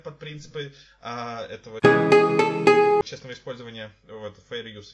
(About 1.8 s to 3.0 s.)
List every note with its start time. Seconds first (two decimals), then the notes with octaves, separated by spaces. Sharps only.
1.84 C#3 E3 G#3 G#4
2.12 G#4
2.39 A4
2.67 G#4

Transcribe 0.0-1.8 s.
под принципы а, этого